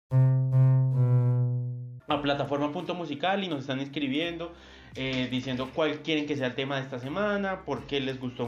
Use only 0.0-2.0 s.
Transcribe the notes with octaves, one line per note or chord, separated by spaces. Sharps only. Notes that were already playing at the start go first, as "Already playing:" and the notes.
C3
C3
B2